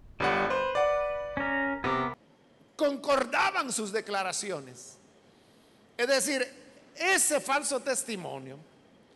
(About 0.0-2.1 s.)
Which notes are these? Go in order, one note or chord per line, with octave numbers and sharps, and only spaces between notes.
G1 G2 G3 F#5
B4 C5
D5 F#5
C#4 A#4
C3 B3 A#4 D6